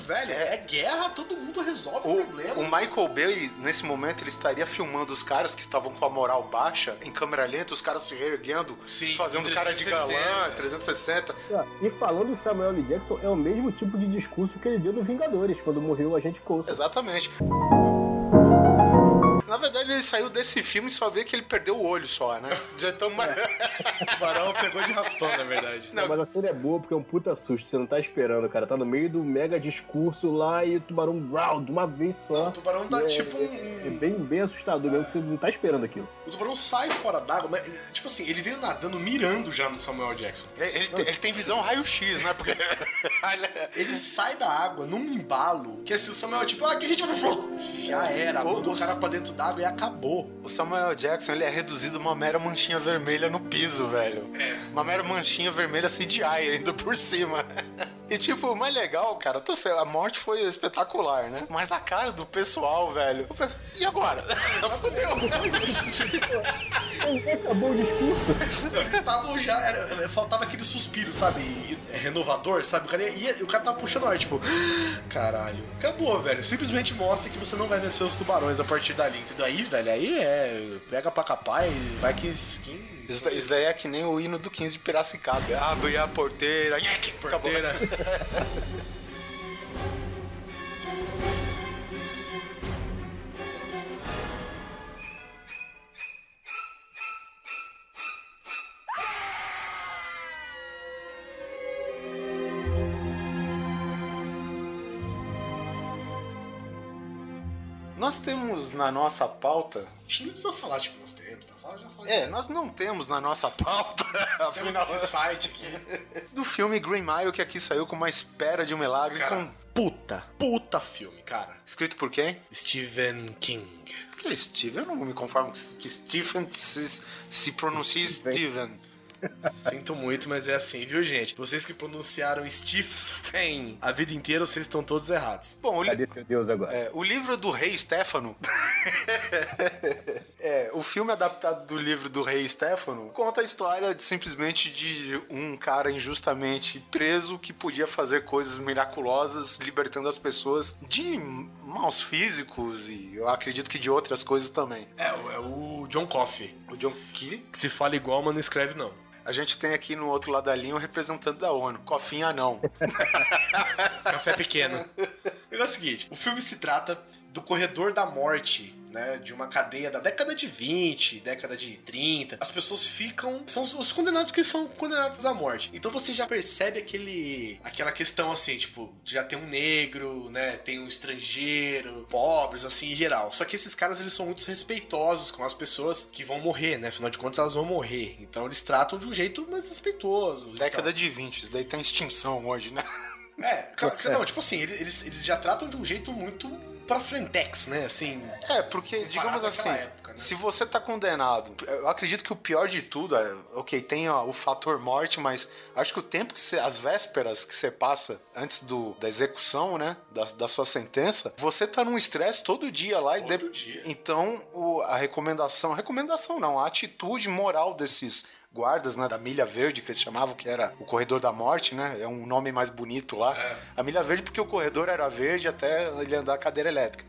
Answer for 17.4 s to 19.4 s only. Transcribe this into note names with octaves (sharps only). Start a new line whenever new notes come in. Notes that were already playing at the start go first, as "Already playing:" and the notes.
Already playing: F#1 F#2 D#3
B5
A#5
G#1 G#2 F#3 A#3 G#5
F#1 F#2 F3 G#3
F5
F#5
G#5
F#1 F#2 F3 B3 A#5
C#6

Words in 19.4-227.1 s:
Na verdade, ele saiu desse filme e só vê que ele perdeu o olho só, né? Já tão O tubarão pegou de raspão, na verdade. Não, mas a cena é boa porque é um puta susto, você não tá esperando, cara. Tá no meio do mega discurso lá e o tubarão growl de uma vez só. o tubarão tá é- tipo é, um- é bem, bem assustador mesmo, que você não tá esperando aquilo. O tubarão sai fora d'água, mas, tipo assim, ele veio nadando, mirando já no Samuel Jackson. Ele, ele tem- ele tem visão raio-x, né? Porque. Ele sai da água num embalo, que assim, o Samuel é tipo, ah, que a gente. Já era, Ou- mandou o cara pra dentro d'água e acabou. O Samuel Jackson, ele é reduzido a uma mera manchinha vermelha no piso, velho. É. Uma mera manchinha vermelha CGI ainda por cima. E tipo, o mais legal, cara, tô sei, a morte foi espetacular, né? Mas a cara do pessoal, velho. E agora? Fudeu. Acabou o discurso. Eles estavam já. era- faltava aquele suspiro, sabe? E- é Renovador, sabe? O cara, ia, o cara tava puxando o ar, tipo, caralho. Acabou, velho. Simplesmente mostra que você não vai vencer os tubarões a partir dali, entendeu? Aí, velho, aí é. Pega pra capar e vai que skin. Isso, isso daí é que nem o hino do 15 de Piracicaba. Abre a porteira. Acabou. Porteira. Nós temos na nossa pauta. A gente não precisa falar, tipo, nós temos, tá? Fala, já falei. É, nós não temos na nossa pauta, Temos esse site aqui. do filme Green Mile, que aqui saiu com uma espera de um milagre. Cara, com... puta, puta filme, cara. Escrito por quem? Stephen King. Que Steve? Eu não me conformo que Stephen se, se pronuncie Steven. Sinto muito, mas é assim, viu, gente? Vocês que pronunciaram Stephen a vida inteira, vocês estão todos errados. Bom, o, li- Cadê seu Deus agora? é, o livro do rei Stefano. é, o filme adaptado do livro do rei Stefano conta a história de, simplesmente de um cara injustamente preso que podia fazer coisas miraculosas, libertando as pessoas de maus físicos e eu acredito que de outras coisas também. É, o- é o John Coffey. O John que Que se fala igual, mas não escreve não. A gente tem aqui no outro lado da linha o representante da ONU, Cofinha não. Café pequeno. O negócio é o seguinte: o filme se trata do corredor da morte, né? De uma cadeia da década de 20, década de 30. As pessoas ficam. São os, os condenados que são condenados à morte. Então você já percebe aquele. aquela questão assim, tipo, já tem um negro, né? Tem um estrangeiro, pobres, assim, em geral. Só que esses caras eles são muito respeitosos com as pessoas que vão morrer, né? Afinal de contas, elas vão morrer. Então eles tratam de um jeito mais respeitoso. Década de 20, isso daí tá em extinção hoje, né? É, não, tipo assim, ele- eles, eles já tratam de um jeito muito pra frentex, né? Assim. É, porque, digamos assim, época, né? se você tá condenado, eu acredito que o pior de tudo é, ok, tem ó, o fator morte, mas acho que o tempo que você, as vésperas que você passa antes do, da execução, né, da, da sua sentença, você tá num estresse todo dia lá e Todo de- dia. então o- a recomendação, recomendação não, a atitude moral desses guardas, né, da Milha Verde, que eles chamavam, que era o Corredor da Morte, né, é um nome mais bonito lá. É. A Milha Verde porque o corredor era verde até ele andar a cadeira elétrica.